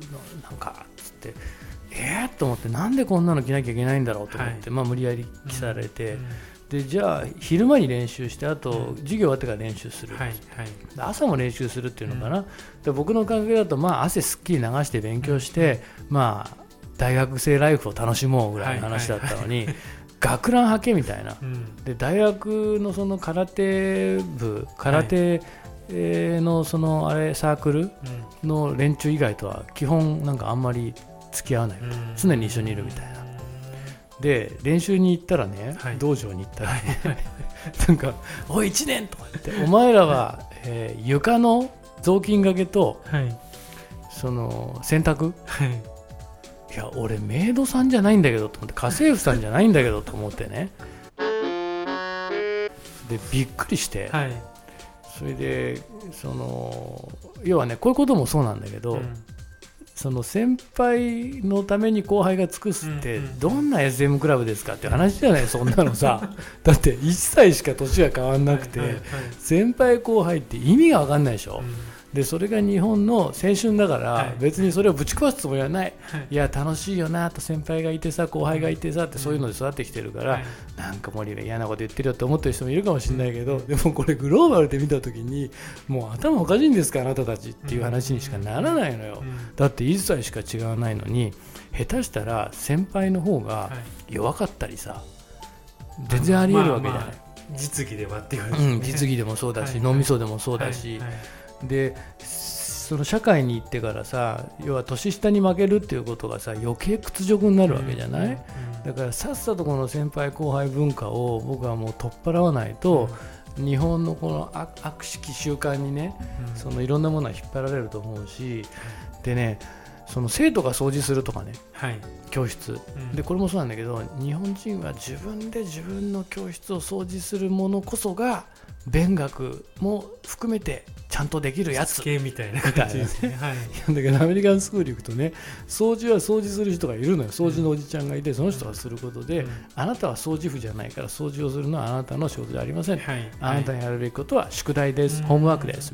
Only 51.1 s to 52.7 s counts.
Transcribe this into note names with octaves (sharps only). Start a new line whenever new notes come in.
C#3 F#3 A3
C#3 F3
C#3 F#3
F3 G#3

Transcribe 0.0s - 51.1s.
なんかっつって。えー、と思ってなんでこんなの着なきゃいけないんだろうと思って、はまあ無理やり着されて、うんでじゃあ昼間に練習してあとうん。授業終わってから練習する、はいはい。で朝も練習するっていうのかな、で僕の感覚だとまあ汗すっきり流して勉強して、まあ大学生ライフを楽しもうぐらいの話だったのに、学ラン履けみたいな。うん。で大学のその空手部空手えーのそのあれサークルうん。の連中以外とは基本なんかあんまり付き合わない、うん。常に一緒にいるみたいなで練習に行ったらね、はい。道場に行ったらねなんか「おい1年!」とか言って「お前らは、えー床の 雑巾掛けとはい。その洗濯？はい。いや俺メイドさんじゃないんだけどと思って家政婦さんじゃないんだけどと思ってね。